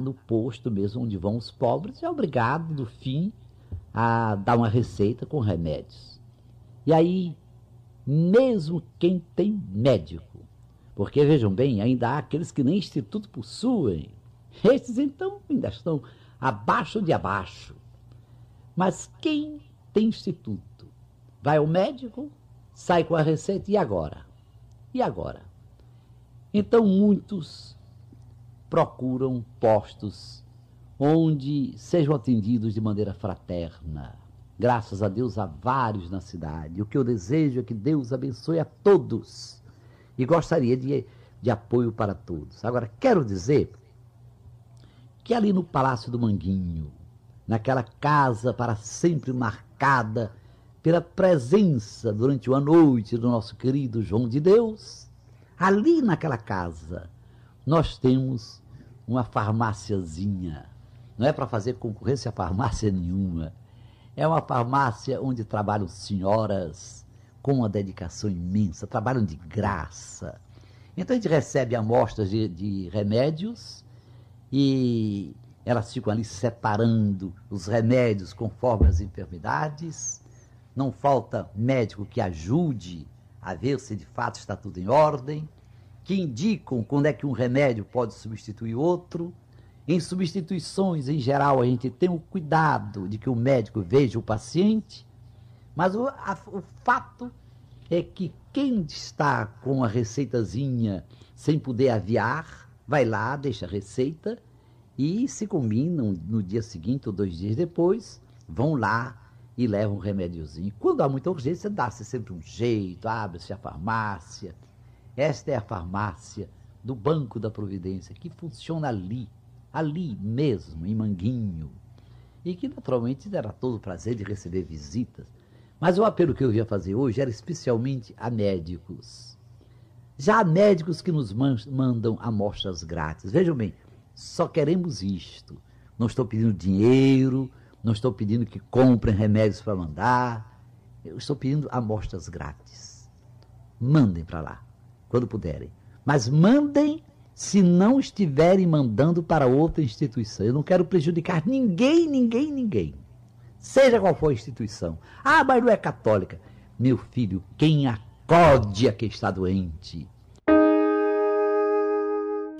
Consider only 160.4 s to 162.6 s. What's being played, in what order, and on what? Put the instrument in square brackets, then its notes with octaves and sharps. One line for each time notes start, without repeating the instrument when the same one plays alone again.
[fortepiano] D#4 [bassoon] G#4